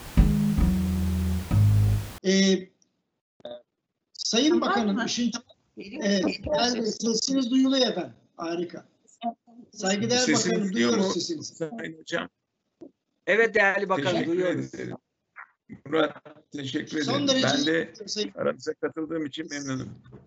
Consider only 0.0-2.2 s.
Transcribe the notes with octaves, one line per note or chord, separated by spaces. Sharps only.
D#3 G#3
E2 F#3
G#1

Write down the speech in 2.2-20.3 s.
e, Sayın Tamam Bakanım mı? işin Evet, sesiniz duyuluyor efendim. Harika. Saygıdeğer Sesimiz Bakanım duyuyor duyuyoruz mu? sesinizi. Sayın Hocam. Evet değerli bakanım teşekkür duyuyoruz. ederim. Murat teşekkür ederim. Son derece ben de Sayın, aranıza katıldığım için memnunum.